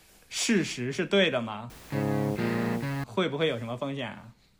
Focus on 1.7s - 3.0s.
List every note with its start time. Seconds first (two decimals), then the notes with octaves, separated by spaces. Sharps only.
1.92 G#2 C#3
2.38 A#2 F3 G#3
2.82 C#3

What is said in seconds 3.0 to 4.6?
会不会有什么风险啊？